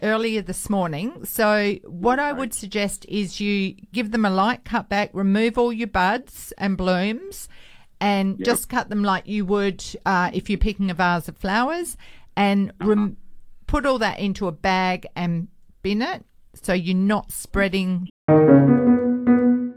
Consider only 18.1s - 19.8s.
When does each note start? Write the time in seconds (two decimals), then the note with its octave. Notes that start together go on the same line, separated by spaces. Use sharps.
18.28 D#3 D#4
18.48 C#3 C#4
18.68 B3
18.87 B3
19.27 B3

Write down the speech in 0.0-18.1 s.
earlier this morning. So, what I would suggest is you give them a light cut back, remove all your buds and blooms, and just cut them like you would uh, if you're picking a vase of flowers, and rem- put all that into a bag and bin it so you're not spreading